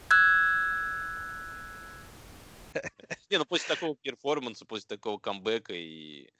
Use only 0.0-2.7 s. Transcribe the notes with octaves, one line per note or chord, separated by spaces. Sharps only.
E6 F#6 G#6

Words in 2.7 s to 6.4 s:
Не, ну после такого перформанса, после такого камбэка и